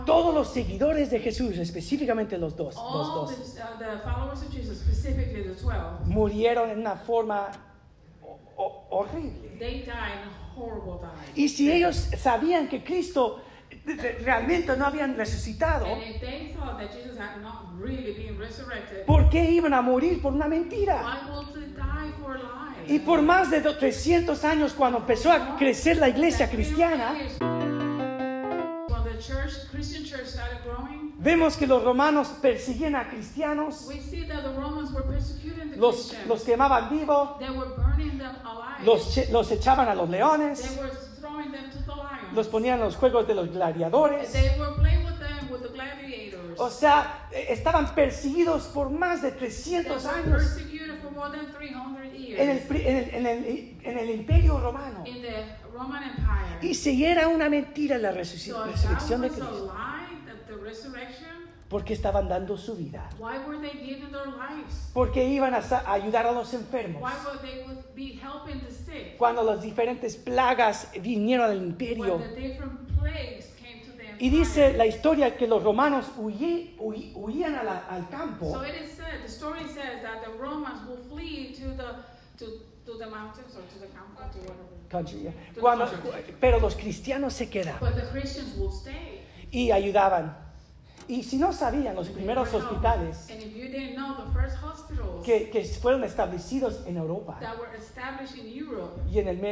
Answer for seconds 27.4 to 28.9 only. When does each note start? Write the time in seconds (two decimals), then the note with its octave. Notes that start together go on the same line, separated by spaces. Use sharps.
27.41 B2 E4
27.60 D4
27.80 D4
27.99 C4
28.19 C4
28.43 G#4
28.51 F4
28.58 E4